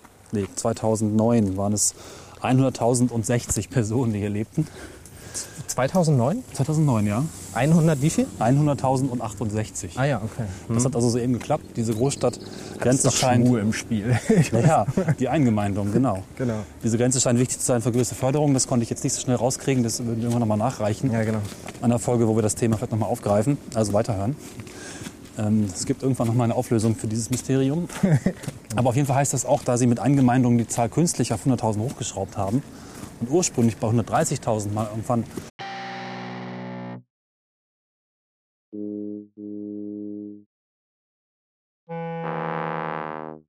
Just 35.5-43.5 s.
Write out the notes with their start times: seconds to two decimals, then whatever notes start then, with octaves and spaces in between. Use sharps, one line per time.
35.60 B2 F#3 G5
38.73 G#2
39.38 G#2
41.90 E3
42.24 D#2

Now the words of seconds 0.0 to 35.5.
nee, 2009 waren es 100.060 Personen, die hier lebten. 2009? 2009, ja. 100 wie viel? 100.068. Ah ja, okay. Das hat also so eben geklappt. Diese Großstadt Grenze scheint, Schmu im Spiel. ja, die Eingemeindung, genau. genau. Diese Grenze scheint wichtig zu sein für größere Förderung. Das konnte ich jetzt nicht so schnell rauskriegen. Das würden wir irgendwann nochmal nachreichen. Ja, genau. an der Folge, wo wir das Thema vielleicht nochmal aufgreifen, also weiterhören. Ähm, es gibt irgendwann nochmal eine Auflösung für dieses Mysterium. Aber auf jeden Fall heißt das auch, da sie mit Eingemeindungen die Zahl künstlich auf 100.000 hochgeschraubt haben und ursprünglich bei 130.000 mal irgendwann